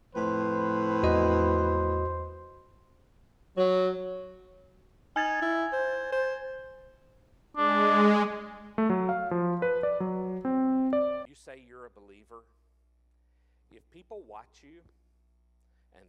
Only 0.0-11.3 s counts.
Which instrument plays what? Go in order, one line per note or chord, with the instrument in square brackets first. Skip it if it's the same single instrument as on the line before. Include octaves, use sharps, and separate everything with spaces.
[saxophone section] F2 A2 B4 [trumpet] C5
[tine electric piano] E2 F#4 D#5
[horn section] F#3
[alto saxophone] D#4 [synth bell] G#5 G#6 A6
[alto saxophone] E4
C5
C5
[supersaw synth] G#3 [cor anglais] D4
[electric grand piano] A3
F#3
F5
F3
B4
D5
F#3
C4
D5